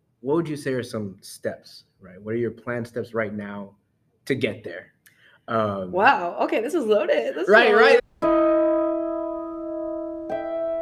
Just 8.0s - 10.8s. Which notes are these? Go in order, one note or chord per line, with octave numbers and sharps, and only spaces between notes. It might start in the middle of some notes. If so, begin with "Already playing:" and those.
E4 D#5
E5 G5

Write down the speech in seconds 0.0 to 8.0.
what would you say are some steps right what are your planned steps right now to get there um wow okay this is loaded this Right, right.